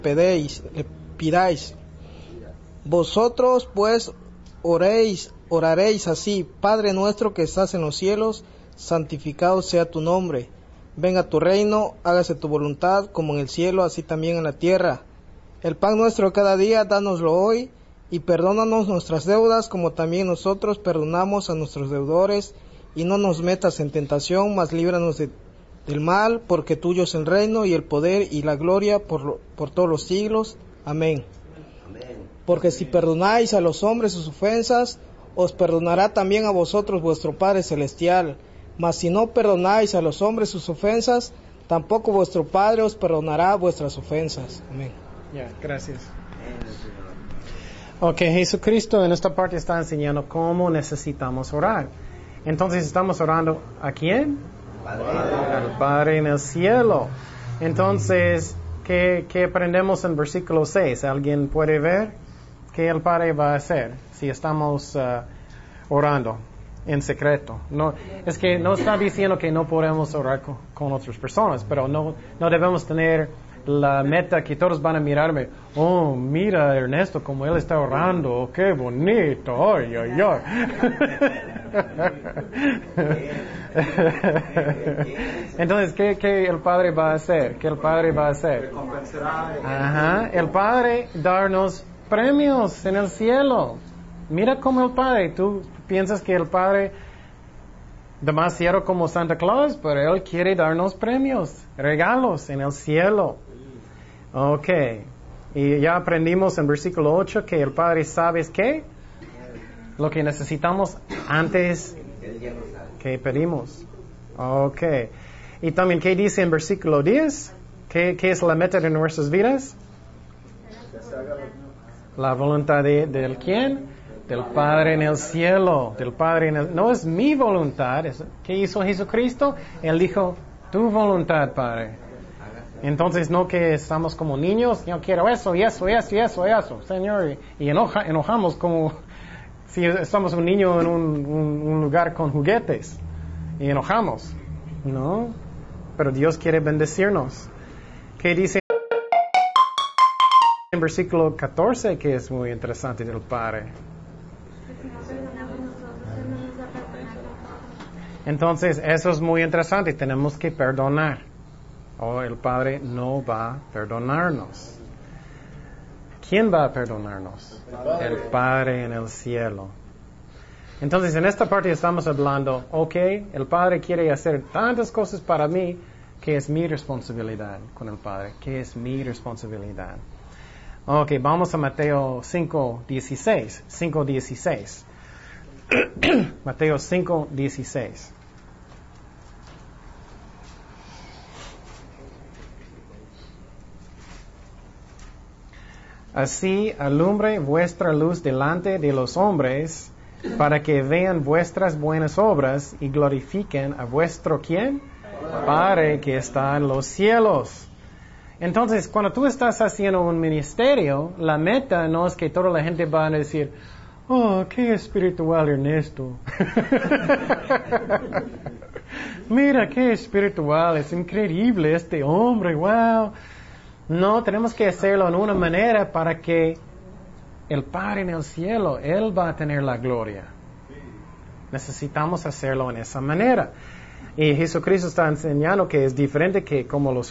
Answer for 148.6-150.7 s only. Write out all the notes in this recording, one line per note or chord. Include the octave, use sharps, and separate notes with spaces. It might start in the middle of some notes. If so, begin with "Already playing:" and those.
A#4
A#4
F5
F#5
C6
C#6
C6
C6
C6
A#5